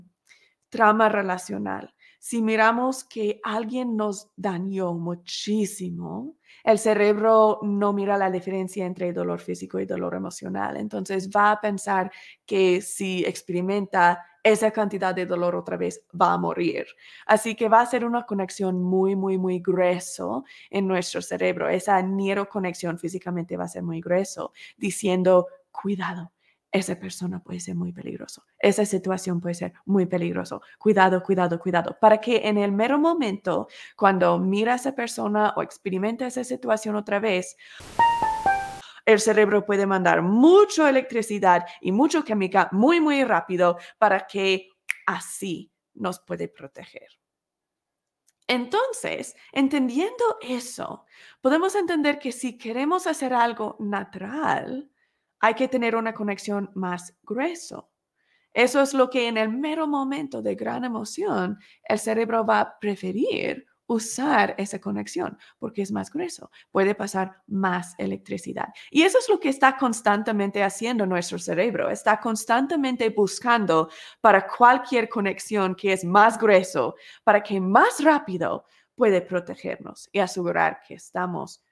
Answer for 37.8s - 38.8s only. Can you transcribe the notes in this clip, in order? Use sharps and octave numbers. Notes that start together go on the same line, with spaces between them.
A#5
A5
G5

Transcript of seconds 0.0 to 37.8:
trama relacional si miramos que alguien nos dañó muchísimo, el cerebro no mira la diferencia entre dolor físico y dolor emocional. Entonces va a pensar que si experimenta esa cantidad de dolor otra vez, va a morir. Así que va a ser una conexión muy, muy, muy grueso en nuestro cerebro. Esa neuroconexión físicamente va a ser muy grueso, diciendo, cuidado, esa persona puede ser muy peligroso, esa situación puede ser muy peligroso. Cuidado, cuidado, cuidado, para que en el mero momento, cuando mira a esa persona o experimenta esa situación otra vez,